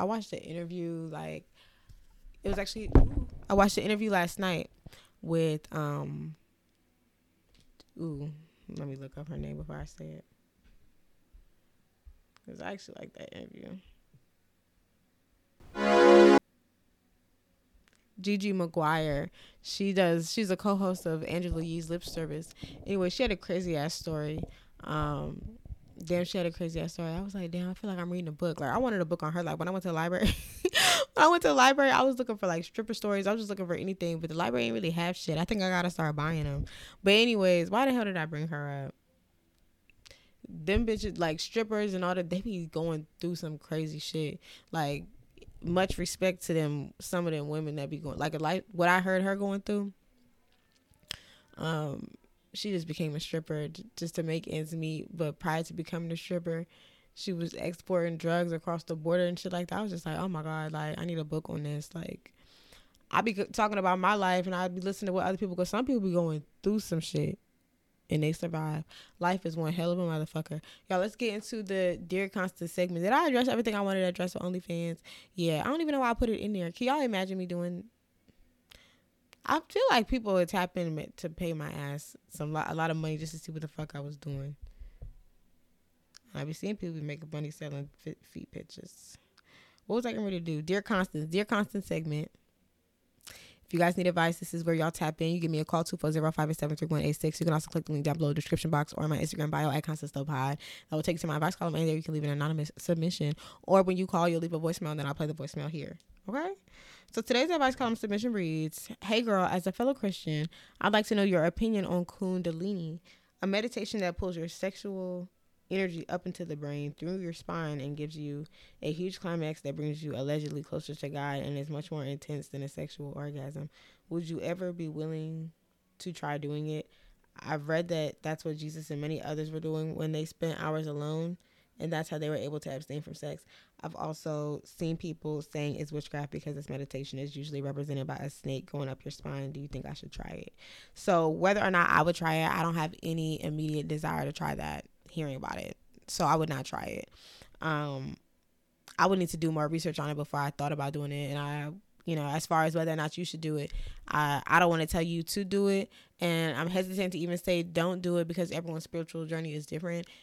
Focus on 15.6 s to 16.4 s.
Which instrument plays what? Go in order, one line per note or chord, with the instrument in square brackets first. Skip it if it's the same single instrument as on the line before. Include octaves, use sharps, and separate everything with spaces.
[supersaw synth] G#3 C#4 F4 B4